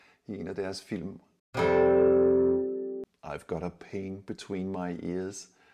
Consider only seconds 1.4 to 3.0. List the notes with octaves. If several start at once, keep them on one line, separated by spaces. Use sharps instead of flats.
F2 C3 G3 A4